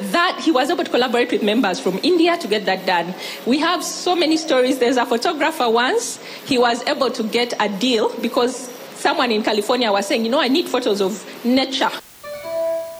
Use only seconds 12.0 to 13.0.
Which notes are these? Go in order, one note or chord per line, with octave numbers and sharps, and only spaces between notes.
D5
F#5
E4